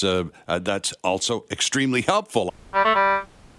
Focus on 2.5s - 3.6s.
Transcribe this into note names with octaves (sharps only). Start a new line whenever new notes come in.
G3
A3
G3